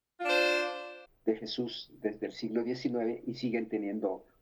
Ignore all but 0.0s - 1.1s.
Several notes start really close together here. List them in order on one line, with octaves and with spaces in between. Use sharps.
F4 D4 C5